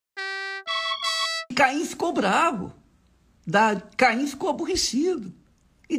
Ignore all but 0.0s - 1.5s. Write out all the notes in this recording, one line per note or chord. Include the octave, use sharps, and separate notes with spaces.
G4
E5 C#6
E5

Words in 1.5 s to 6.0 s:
Caim ficou bravo. Da, Caim ficou aborrecido. E